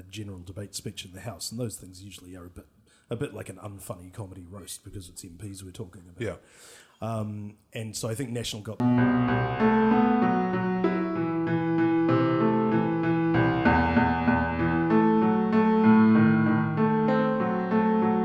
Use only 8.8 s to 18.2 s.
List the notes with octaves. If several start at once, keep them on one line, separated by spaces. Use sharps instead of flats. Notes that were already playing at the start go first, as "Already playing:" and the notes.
Already playing: B2
C2
C2
A3
B3
F#3
F#3
E4
E3
E3
E3
C3
A3
E3
E3
C2
E2
E2
E2
E3
A3
F#3
A3
A2
D#3
D#3
A3
C4
F#3
A3
F#3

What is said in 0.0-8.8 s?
a general debate speech in the House. And those things usually are a bit a bit like an unfunny comedy roast because it's MPs we're talking about. Yeah. Um, and so I think National got